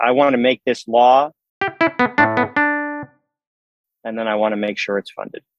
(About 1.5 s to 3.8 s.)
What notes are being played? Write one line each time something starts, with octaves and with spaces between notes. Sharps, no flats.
G4
E4
B3
A2 A3 D4
B3
D4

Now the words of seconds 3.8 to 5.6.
and then I want to make sure it's funded.